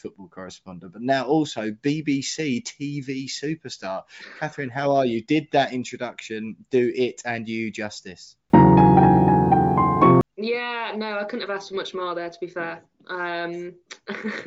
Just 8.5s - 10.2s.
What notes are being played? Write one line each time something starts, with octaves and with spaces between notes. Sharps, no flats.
E2 C#3 F#3 A#5
G#5
G5
G#5
G#5
G5
C6
C3 F3 C#6